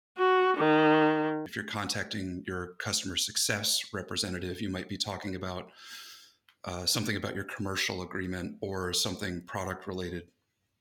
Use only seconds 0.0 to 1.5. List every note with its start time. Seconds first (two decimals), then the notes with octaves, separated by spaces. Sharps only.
0.18 F#4
0.57 D#3